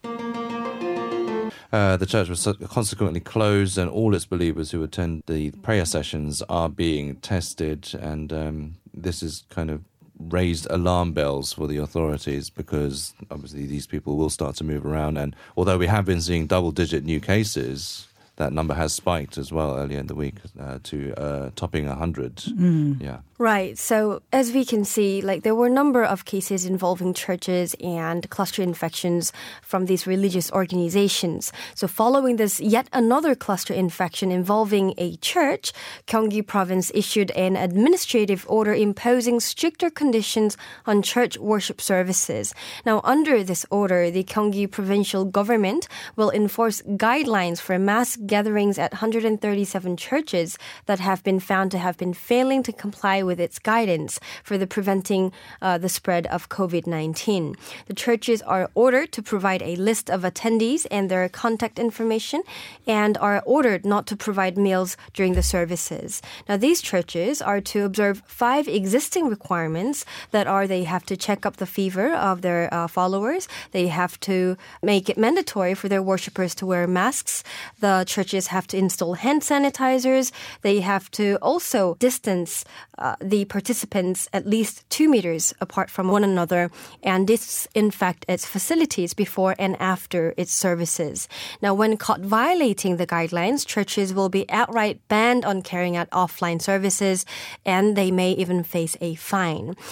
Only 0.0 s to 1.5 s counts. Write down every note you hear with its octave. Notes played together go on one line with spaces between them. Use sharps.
A#3
A#3
A#3
A#3
C5
F4
A#3
F4
A3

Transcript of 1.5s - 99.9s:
Uh, the church was consequently closed, and all its believers who attend the prayer sessions are being tested, and um, this is kind of raised alarm bells for the authorities because obviously these people will start to move around. And although we have been seeing double digit new cases, that number has spiked as well earlier in the week uh, to uh, topping 100. Mm. Yeah. Right. So as we can see, like there were a number of cases involving churches and cluster infections from these religious organizations. So following this yet another cluster infection involving a church, Gyeonggi province issued an administrative order imposing stricter conditions on church worship services. Now under this order, the Gyeonggi provincial government will enforce guidelines for mass gatherings at 137 churches that have been found to have been failing to comply with its guidance for the preventing uh, the spread of COVID-19. The churches are ordered to provide a list of attendees and their contact information and are ordered not to provide meals during the services. Now, these churches are to observe five existing requirements that are they have to check up the fever of their uh, followers. They have to make it mandatory for their worshippers to wear masks. The churches have to install hand sanitizers. They have to also distance uh, the participants at least two meters apart from one another and disinfect its facilities before and after its services. Now, when caught violating the guidelines, churches will be outright banned on carrying out offline services and they may even face a fine.